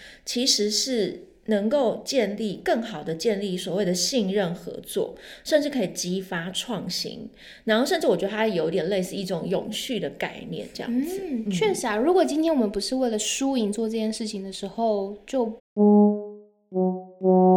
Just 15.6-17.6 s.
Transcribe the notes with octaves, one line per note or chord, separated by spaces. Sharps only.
G#3
F#3
F#3